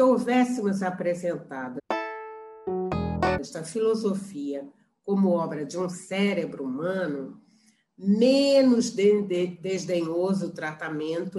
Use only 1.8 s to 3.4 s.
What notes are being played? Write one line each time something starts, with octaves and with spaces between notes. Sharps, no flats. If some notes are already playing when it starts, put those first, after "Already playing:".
E4 A4
F#3
E1 G#4
F#3 D4 F#4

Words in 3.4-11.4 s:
esta filosofia como obra de um cérebro humano, menos desdenhoso tratamento